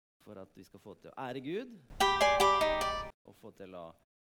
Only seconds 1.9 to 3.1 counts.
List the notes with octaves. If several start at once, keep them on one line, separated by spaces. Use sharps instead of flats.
G4 G5 B5
D5 G#5 C6
G4 B5 D6
D#4
D5